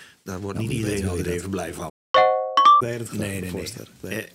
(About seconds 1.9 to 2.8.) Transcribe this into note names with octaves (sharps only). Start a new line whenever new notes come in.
C5 D#5 F#5 C#6
C#6
D6